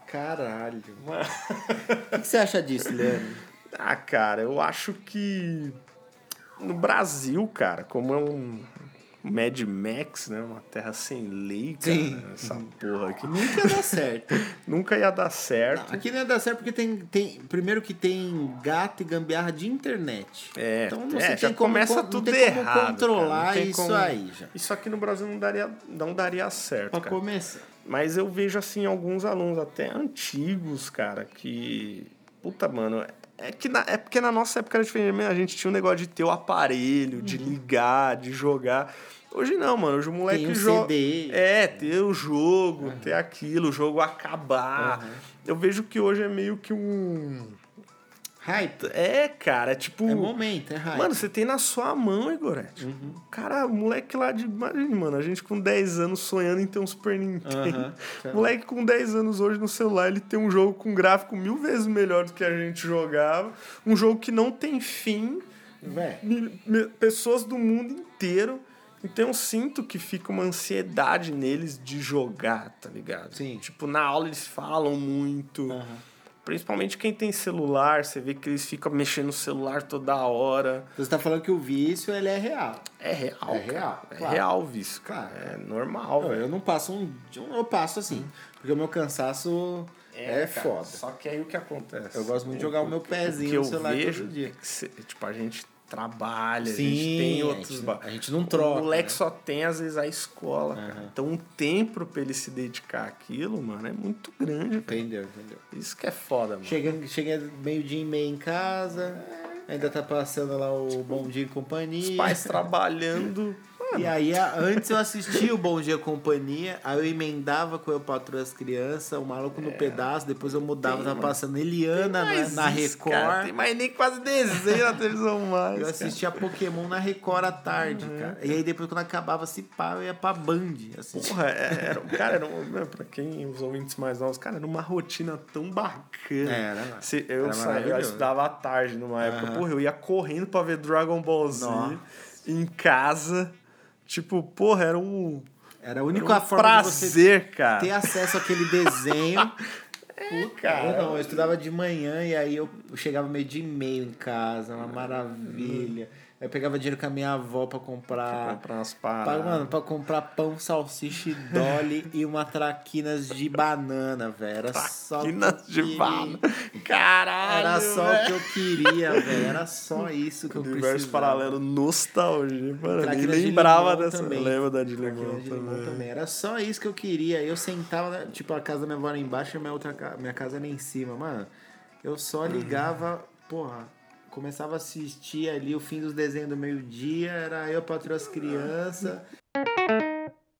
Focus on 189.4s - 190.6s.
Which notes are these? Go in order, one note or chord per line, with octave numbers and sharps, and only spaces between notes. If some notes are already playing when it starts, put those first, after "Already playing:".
C#4
A#4
F#4
A3
D#4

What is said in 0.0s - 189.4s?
Caralho. O que que você acha disso, Leandro? Ah, cara, eu acho que no Brasil, cara, como é um Mad Max, né? Uma terra sem lei, cara, Sim. essa porra aqui. Nunca ia dar certo. Nunca ia dar certo. Aqui não ia dar certo porque tem, tem. Primeiro que tem gato e gambiarra de internet. É, então não é, já tem como, começa não tudo tem como errado, cara, controlar não tem isso como- aí já. Isso aqui no Brasil não daria, não daria certo, Pra cara. começar. Mas eu vejo, assim, alguns alunos até antigos, cara, que... Puta, mano, é, que na- é porque na nossa época era diferente. A gente tinha um negócio de ter o aparelho, de ligar, de jogar. Hoje não, mano. Hoje o moleque um joga... É, ter o jogo, ter aquilo, o jogo acabar. Eu vejo que hoje é meio que um... Hype. É, cara, é tipo... É momento, é hype. Mano, você tem na sua mão, Igorete. Uhum. Cara, o moleque lá de. Imagina, mano, a gente com 10 anos sonhando em ter um Super Nintendo. Aham. Moleque com 10 anos hoje no celular, ele tem um jogo com gráfico mil vezes melhor do que a gente jogava. Um jogo que não tem fim. Mi- Pessoas do mundo inteiro. Então eu sinto que fica uma ansiedade neles de jogar, tá ligado? Sim. Tipo, na aula eles falam muito. Aham. Principalmente quem tem celular, você vê que eles ficam mexendo no celular toda hora. Você tá falando que o vício, ele é real. É real. É cara. real, É claro. real o vício, cara. É normal. Não, eu não passo um... Eu passo assim. Porque o meu cansaço é, cara. foda. Só que aí o que acontece? Eu gosto muito de jogar o meu pezinho que no eu celular vejo todo dia. é que tipo, a gente trabalha, a Sim, gente tem a outros... gente- ba- a gente não troca, O moleque né? só tem, às vezes, a escola, cara. Aham. Então, um tempo pra ele se dedicar àquilo, mano, é muito grande. Entendeu, entendeu. Isso que é foda, mano. Chega, chega meio-dia e meia em casa, ainda tá passando lá o Bom Dia e Companhia. Os pais trabalhando... E aí, antes eu assistia o Bom Dia Companhia, aí eu emendava com Eu Patrulho as Crianças, o Maluco no Pedaço, depois eu mudava, Tem, tava mano. passando Eliana na, na Record. cara, tem mais nem quase desenho na televisão mais, Eu cara. assistia Pokémon na Record à tarde, cara. E aí depois quando acabava se pá, eu ia pra Band assistir. Porra, é- era, cara, era, um- pra quem os ouvintes mais novos, cara, era uma rotina tão bacana. Era, mano. Se, eu, Era saía, eu estudava à tarde numa época, porra, eu ia correndo pra ver Dragon Ball Z Nossa. em casa. Tipo, porra, era um, Era a era única um forma de você prazer, cara. ter acesso àquele desenho. cara. Eu não, eu estudava de manhã e aí eu chegava meio dia e meio em casa, uma maravilha. Aí eu pegava dinheiro com a minha avó pra comprar. Comprar umas Pra, paradas. mano, pra comprar pão, salsicha e dolly e uma traquinas de banana, velho. Era só. o que eu Quinas de bala. Caralho, Era só o velho. que eu queria, velho. Era só isso que eu Universo precisava. paralelo, nostalgia. Mano, nem Traquinas de lembrava limão dessa. também. Lembra da de Traquinas limão de limão também. também. Era só isso que eu queria. Eu sentava, né, tipo, a casa da minha avó era embaixo e a minha, outra, minha casa era em cima. Mano, eu só ligava, porra, começava a assistir ali o fim dos desenhos do meio-dia, era eu patroa as crianças.